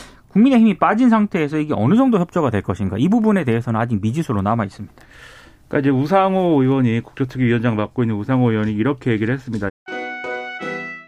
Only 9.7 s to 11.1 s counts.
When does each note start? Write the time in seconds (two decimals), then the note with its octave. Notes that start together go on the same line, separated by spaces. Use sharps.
9.88 B3 D#4 F#4 F#5
10.24 B3 F#4 B4 D#5
10.59 E3 G3 B3 E5